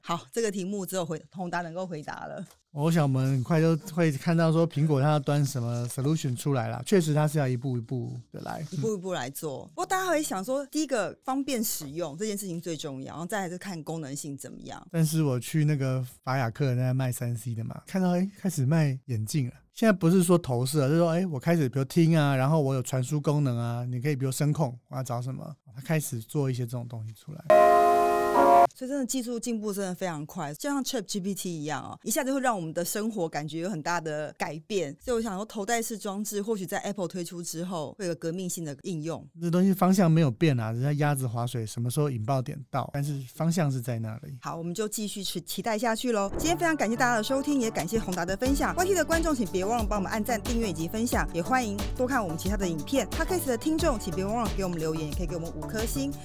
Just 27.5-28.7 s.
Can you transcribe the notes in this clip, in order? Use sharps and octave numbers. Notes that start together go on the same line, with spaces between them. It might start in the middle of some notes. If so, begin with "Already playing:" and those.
Already playing: G#3 C4 F4 D#5
G3 A#3 C#4 F4